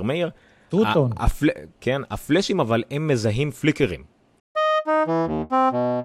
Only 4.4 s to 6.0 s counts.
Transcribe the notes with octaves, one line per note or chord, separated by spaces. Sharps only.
D#5
D#4
E3
D#2
C4
B2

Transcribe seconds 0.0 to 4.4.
מהיר. טרוטון. כן, הפלאשים אבל הם מזהים פליקרים.